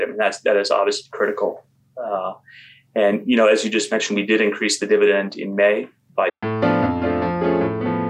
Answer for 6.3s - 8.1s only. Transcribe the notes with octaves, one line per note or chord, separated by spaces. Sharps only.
A2
F3 B3 D4 F4
F2
F3 A3 D4 F4
F3
A3 C#4 F4 G#4
A2
F3 B3